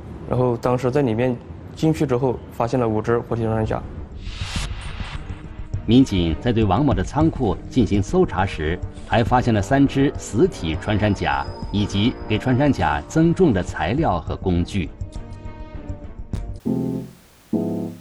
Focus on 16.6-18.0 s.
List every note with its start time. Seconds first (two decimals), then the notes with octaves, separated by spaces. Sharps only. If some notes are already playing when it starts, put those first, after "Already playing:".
16.65 D2 C3 F3 G#3 C4
17.53 G#2 F3 B3 E4 G#4